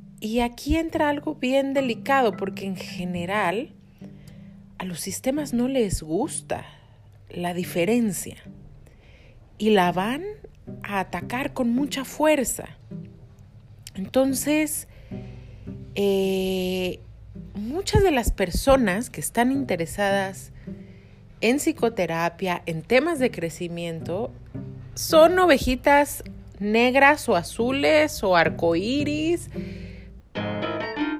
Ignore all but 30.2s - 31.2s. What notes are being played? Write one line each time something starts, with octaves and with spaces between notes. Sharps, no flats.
F2 G#2 C3 G#3
G#2 D#3 E4 F4 D#5
A3 A#5
D4 D#4 F4